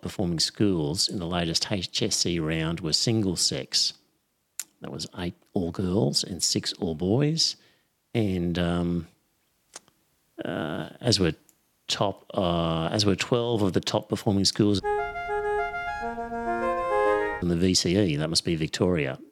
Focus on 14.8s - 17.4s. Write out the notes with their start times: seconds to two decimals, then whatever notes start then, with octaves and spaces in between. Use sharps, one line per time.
14.84 G#4
14.98 F5
15.14 F5
15.29 G#4
15.43 G#4
15.58 F5
15.73 F5
15.87 G#5
16.01 A#3
16.17 A#3
16.31 A#3
16.46 F4
16.62 C5
16.76 C5
16.91 G#4
17.06 D#4
17.20 A#4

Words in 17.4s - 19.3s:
in the VCE, that must be Victoria.